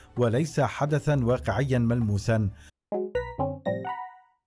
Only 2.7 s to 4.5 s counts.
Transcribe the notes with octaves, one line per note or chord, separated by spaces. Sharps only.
F#3 G#3
B1 B4 A#5 B6
F#2 D3 C4 C#4
A2 C3 F3 G3 C4 A#6
F#5 A#5 B5